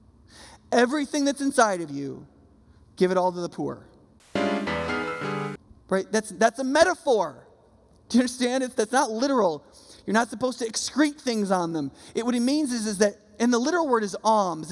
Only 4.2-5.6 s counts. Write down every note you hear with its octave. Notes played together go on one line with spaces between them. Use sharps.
G3 G#3 C#4 D4 E4 F4
E2 B3 D5 B6
B3 D#4 G#4 F6 C7
B4 E6
D3 G3 G#4